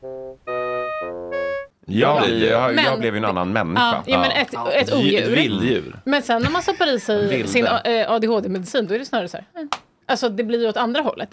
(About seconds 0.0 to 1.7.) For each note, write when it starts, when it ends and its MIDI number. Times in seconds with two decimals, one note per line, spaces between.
0.03 0.30 48
0.48 0.83 47
0.48 1.07 75
1.01 1.51 41
1.32 1.60 73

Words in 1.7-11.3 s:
Jag, blir, jag, jag Men- blev ju en annan människa. Ja, ja, men ett, ett odjur. Vilddjur. Men sen när man stoppar i sig sin eh, ADHD-medicin, då är det snarare så här. eh. Alltså det blir ju åt andra hållet.